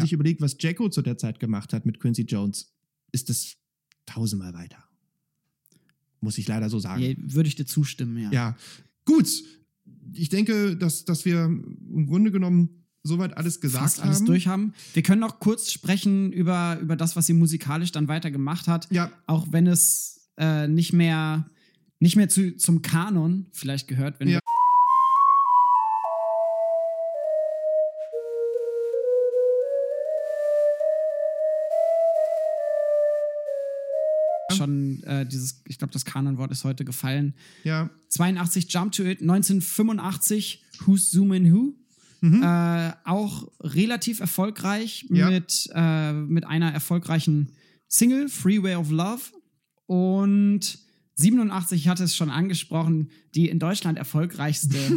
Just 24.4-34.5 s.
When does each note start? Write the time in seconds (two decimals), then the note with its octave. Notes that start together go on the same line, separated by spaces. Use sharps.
24.47 A#5
24.56 B5
24.86 C6
25.16 C#6
25.46 B5
25.75 A5
26.05 E5
27.14 D5
27.24 D#5
28.13 A#4
28.54 B4
28.58 A#4
28.93 C5
29.02 B4
29.32 B4
29.62 C#5
29.91 D5
30.05 D#5
30.18 D5
30.80 D#5
31.10 D5
31.39 D#5
31.70 E5
32.14 D#5
32.25 E5
32.37 D#5
32.58 D5
33.47 C#5
33.92 D#5
34.28 F5